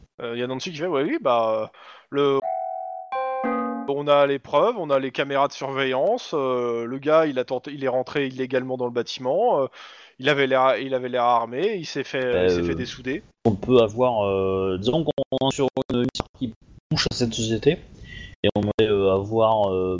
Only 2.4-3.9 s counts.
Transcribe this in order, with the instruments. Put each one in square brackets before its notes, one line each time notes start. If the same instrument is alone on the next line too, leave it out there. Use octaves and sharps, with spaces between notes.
[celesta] E5 F#5 G5
[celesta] C5 C6 [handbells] G5
[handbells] A#3 C#4 [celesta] B4 D#6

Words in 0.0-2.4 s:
Il y a Nancy qui fait, ouais, oui, bah, euh, le,